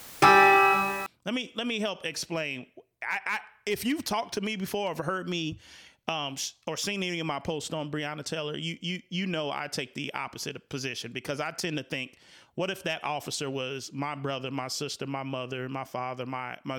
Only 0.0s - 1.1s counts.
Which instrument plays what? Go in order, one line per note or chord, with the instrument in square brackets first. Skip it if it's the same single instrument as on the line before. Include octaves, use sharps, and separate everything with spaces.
[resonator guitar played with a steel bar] G3 [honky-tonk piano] G#5 D6 E6